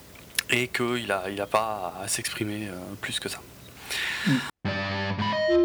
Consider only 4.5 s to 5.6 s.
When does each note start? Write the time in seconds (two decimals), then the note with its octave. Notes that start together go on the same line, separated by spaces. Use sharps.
4.65 G2 D5
5.18 G#2 B5
5.33 D#5
5.48 F4